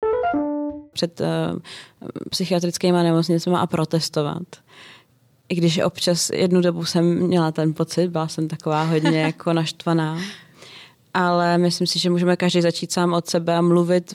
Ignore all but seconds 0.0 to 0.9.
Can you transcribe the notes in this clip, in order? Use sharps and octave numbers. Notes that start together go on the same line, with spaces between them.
A4
B4
F5
D4